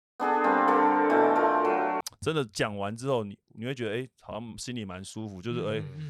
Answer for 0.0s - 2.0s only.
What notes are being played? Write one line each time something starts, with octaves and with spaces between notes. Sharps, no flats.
B3 D4 G#4 A4
G3 A#3 C4
D3 A4 A#4
B2 E3 A3
A3 F4 A#4
F#3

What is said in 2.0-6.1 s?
真的讲完之后，你你会觉得，哎、欸，好像心里蛮舒服，就是哎、欸，